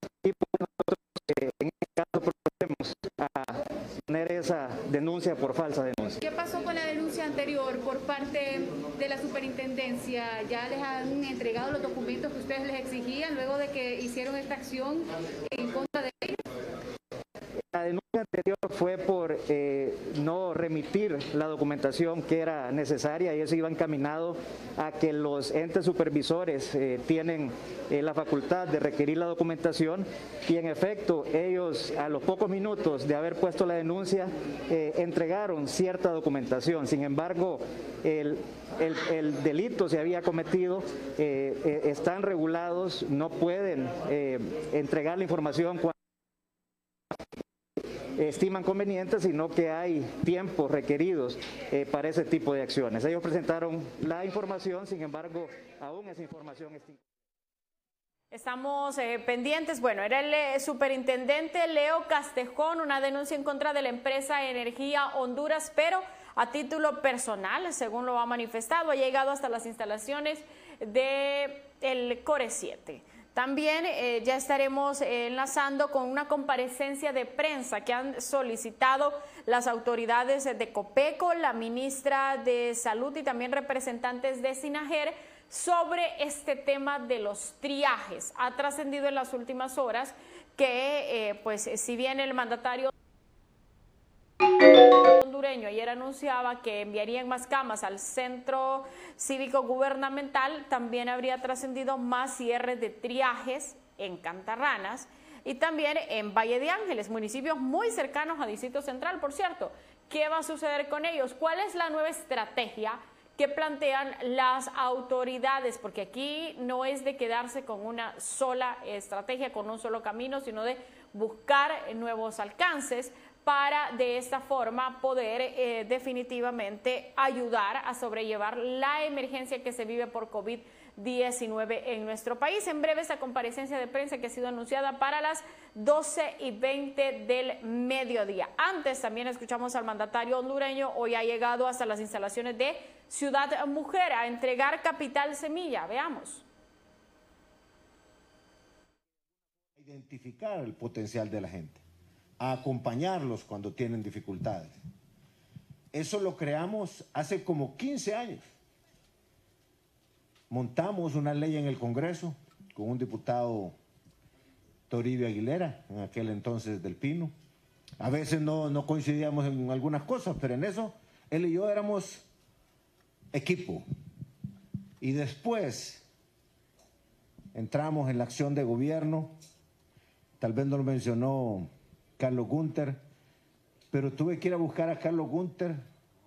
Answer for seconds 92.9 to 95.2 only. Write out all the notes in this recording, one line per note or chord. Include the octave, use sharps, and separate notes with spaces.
F#4 G#5
D4 F4 C5 D#5
B4 F#5
C#6
C5 F5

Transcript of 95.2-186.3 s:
hondureño ayer anunciaba que enviarían más camas al centro cívico gubernamental, también habría trascendido más cierres de triajes en Cantarranas y también en Valle de Ángeles, municipios muy cercanos a Distrito Central, por cierto. ¿Qué va a suceder con ellos? ¿Cuál es la nueva estrategia que plantean las autoridades? Porque aquí no es de quedarse con una sola estrategia, con un solo camino, sino de buscar nuevos alcances para de esta forma poder eh, definitivamente ayudar a sobrellevar la emergencia que se vive por COVID-19 19 en nuestro país. En breve esta comparecencia de prensa que ha sido anunciada para las 12 y 20 del mediodía. Antes también escuchamos al mandatario hondureño, hoy ha llegado hasta las instalaciones de Ciudad Mujer a entregar capital semilla. Veamos. Identificar el potencial de la gente, a acompañarlos cuando tienen dificultades. Eso lo creamos hace como 15 años montamos una ley en el Congreso con un diputado Toribio Aguilera, en aquel entonces del Pino. A veces no, coincidíamos en algunas cosas, pero en eso él y yo éramos equipo. Y después entramos en la acción de gobierno, tal vez no lo mencionó Carlos Gunter, pero tuve que ir a buscar a Carlos Gunter,